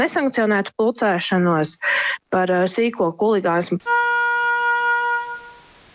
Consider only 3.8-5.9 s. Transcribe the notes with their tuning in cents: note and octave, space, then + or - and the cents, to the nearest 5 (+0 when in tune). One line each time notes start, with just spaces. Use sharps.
A#4 +40